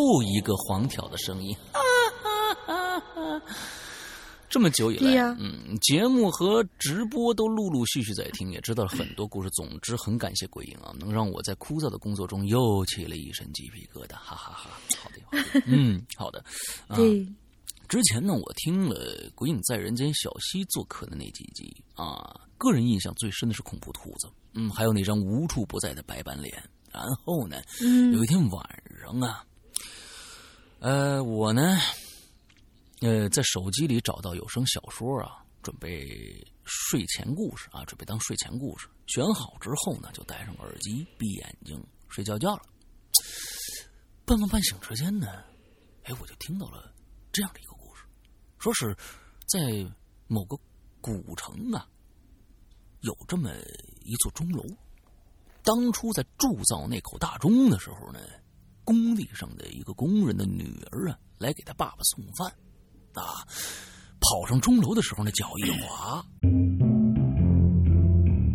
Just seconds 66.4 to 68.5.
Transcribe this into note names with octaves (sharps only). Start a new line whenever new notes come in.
F#2 C4
B2 A3
C2
E1 F2 C3
G#1 F2 E3
D1